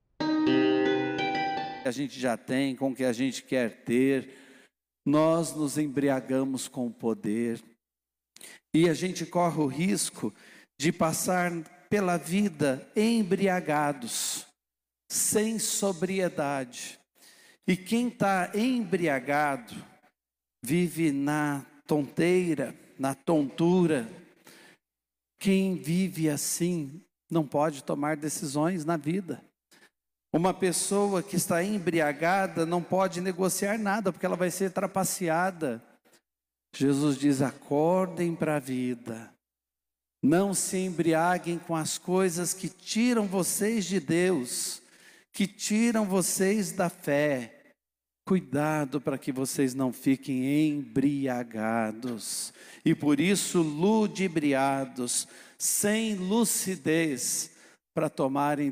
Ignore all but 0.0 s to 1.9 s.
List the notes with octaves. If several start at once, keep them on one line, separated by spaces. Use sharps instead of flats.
D#4
C3
B4
G5
B5
A5